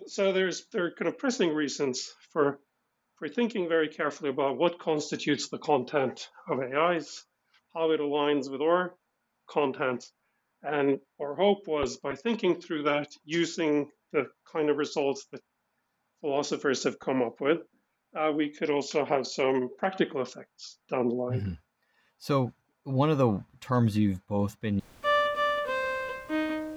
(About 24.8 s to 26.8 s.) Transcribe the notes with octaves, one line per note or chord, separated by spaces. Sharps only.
D5
D5
C5
D#4